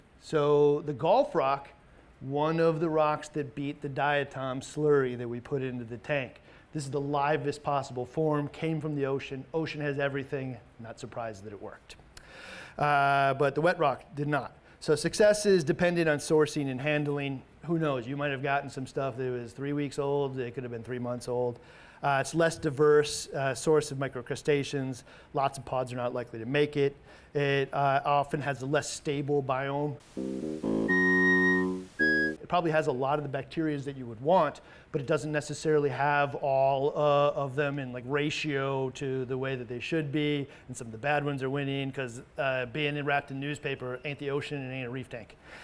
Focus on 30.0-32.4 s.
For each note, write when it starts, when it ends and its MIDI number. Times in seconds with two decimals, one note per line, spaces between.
30.17 30.38 36
30.42 30.56 39
30.63 30.88 33
30.89 31.83 42
30.89 31.59 94
31.99 32.30 39
31.99 32.26 92